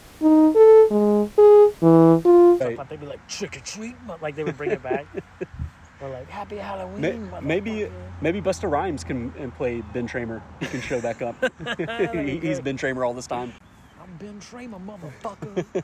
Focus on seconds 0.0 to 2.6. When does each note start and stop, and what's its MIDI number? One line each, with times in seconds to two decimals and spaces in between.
0.22 0.48 63
0.55 0.83 69
0.91 1.22 56
1.38 1.65 68
1.82 2.14 52
2.25 2.53 65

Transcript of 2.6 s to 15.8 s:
I Right. thought they'd be like trick or treat, like they would bring it back. or like Happy Halloween. Ma- maybe maybe Busta Rhymes can and play Ben Tramer. He can show back up. He- He's. Ben Tramer all this time. I'm Ben Tramer, motherfucker.